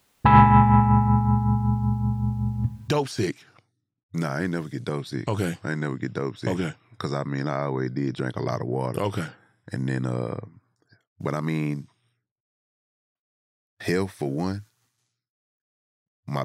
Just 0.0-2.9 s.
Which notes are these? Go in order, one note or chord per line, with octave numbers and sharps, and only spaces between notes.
C#2 A#2 G#3 G#5 B5 E6